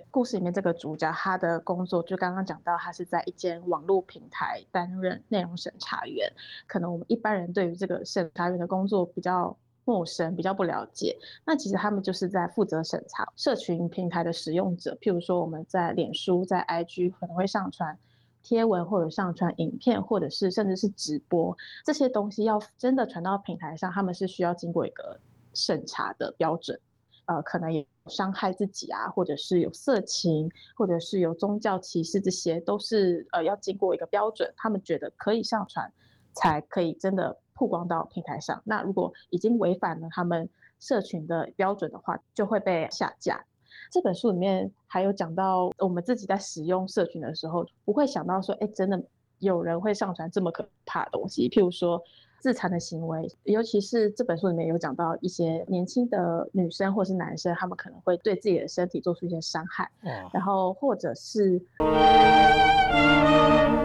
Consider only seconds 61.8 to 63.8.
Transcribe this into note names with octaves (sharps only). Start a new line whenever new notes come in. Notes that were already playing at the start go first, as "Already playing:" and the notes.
Already playing: D#3 A3 D#4
G5
D#3 A#3 D4 F5
D#5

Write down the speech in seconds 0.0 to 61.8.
故事里面这个主角，他的工作就刚刚讲到，他是在一间网络平台担任内容审查员。可能我们一般人对于这个审查员的工作比较陌生，比较不了解。那其实他们就是在负责审查社群平台的使用者，譬如说我们在脸书、在 IG 可能会上传。贴文或者上传影片，或者是甚至是直播这些东西，要真的传到平台上，他们是需要经过一个审查的标准。呃，可能有伤害自己啊，或者是有色情，或者是有宗教歧视，这些都是呃要经过一个标准，他们觉得可以上传，才可以真的曝光到平台上。那如果已经违反了他们社群的标准的话，就会被下架。这本书里面还有讲到，我们自己在使用社群的时候，不会想到说，哎，真的有人会上传这么可怕的东西，譬如说自残的行为，尤其是这本书里面有讲到一些年轻的女生或是男生，他们可能会对自己的身体做出一些伤害，然后或者是